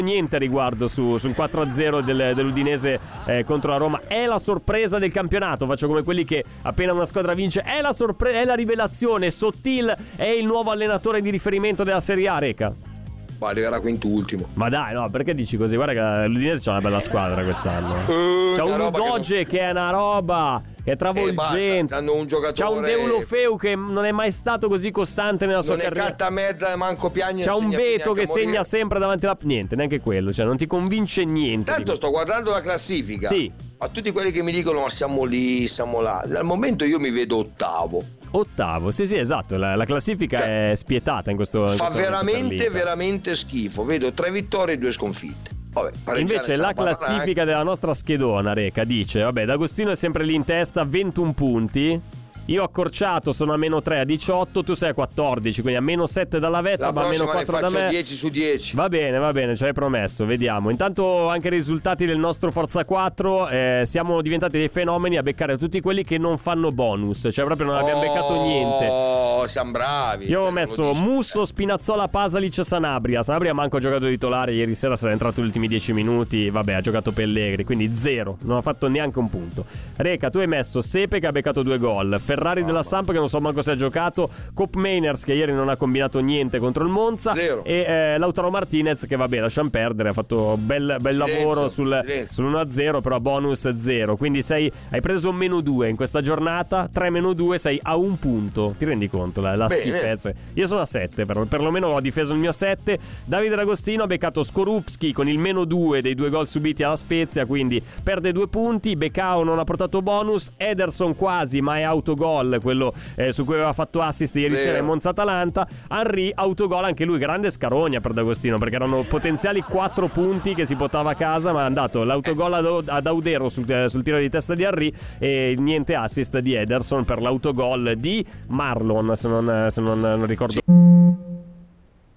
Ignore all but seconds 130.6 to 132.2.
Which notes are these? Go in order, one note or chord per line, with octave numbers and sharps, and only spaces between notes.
F3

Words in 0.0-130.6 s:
niente a riguardo su, sul 4-0 del- dell'Udinese eh, contro la Roma. È la sorpresa del campionato. Faccio come quelli che appena una squadra vince. È la, sorpre- è la rivelazione. Sottil è il nuovo allenatore di riferimento della Serie A, Reca. Ma arriverà quintultimo. Ma dai, no, perché dici così? Guarda che l'Udinese c'ha una bella squadra quest'anno. Eh, C'ha un roba che Doge che, è una roba. È Eh, travolgente. hanno un giocatore- C'ha un Deulofeu che non è mai stato così costante nella sua Non è carriera. carta mezza, manco piagna. C'ha un Beto che segna sempre davanti alla. Niente, neanche quello. Cioè, non ti convince niente. Tanto sto guardando la classifica. Sì. A tutti quelli che mi dicono ma siamo lì, siamo là. Al momento io mi vedo ottavo. Ottavo, sì, sì, esatto. La, la classifica Cioè, è spietata in questo. in Fa questo momento per veramente, veramente schifo. Vedo tre vittorie e due sconfitte. Vabbè, Invece la classifica della nostra schedona, Reca, dice: Vabbè, D'Agostino è sempre lì in testa, 21 punti. Io accorciato sono a meno 3 a 18, tu sei a 14, quindi a meno 7 dalla vetta, La ma a meno prossima ne 4 da me. 10 su 10. Va bene, va bene, ci hai promesso, vediamo. Intanto anche i risultati del nostro Forza 4, eh, siamo diventati dei fenomeni a beccare tutti quelli che non fanno bonus, cioè proprio non abbiamo beccato niente. Oh, siamo bravi. Io ho messo. Musso, Spinazzola, Pasalic, Sanabria. Sanabria manco ha giocato titolare, ieri sera sarà entrato gli ultimi 10 minuti, vabbè ha giocato Pellegri, quindi zero, non ha fatto neanche un punto. Reca, tu hai messo Sepe che ha beccato due gol, Ferrari della Samp che non so manco se ha giocato, Cop Mainers che ieri non ha combinato niente contro il Monza Zero. e eh, Lautaro Martinez che vabbè lasciamo perdere, ha fatto bel, bel lavoro sul, silenzio. sull'1-0 però bonus 0, quindi sei, hai preso meno 2 in questa giornata, 3 meno 2 sei a un punto, ti rendi conto la, la Bene. schifezza? Io sono a 7, per, perlomeno ho difeso il mio 7. Davide D'Agostino ha beccato Skorupski con il meno 2 dei due gol subiti alla Spezia, quindi perde due punti. Becao non ha portato bonus. Ederson quasi, ma è autogol, quello eh, su cui aveva fatto assist ieri Vero. sera in Monza Atalanta. Henry autogol anche lui, grande scarogna per D'Agostino, perché erano potenziali 4 punti che si portava a casa, ma è andato l'autogol ad, ad Audero sul, eh, sul tiro di testa di Henry e niente assist di Ederson per l'autogol di Marlon, se non, se non- non ricordo